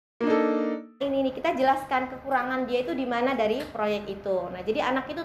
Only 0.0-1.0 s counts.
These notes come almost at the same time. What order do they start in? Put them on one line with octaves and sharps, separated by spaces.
A#3 D4 D#4 A4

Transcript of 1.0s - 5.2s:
ini nih. Kita jelaskan kekurangan dia itu di mana dari proyek itu. Nah jadi anak itu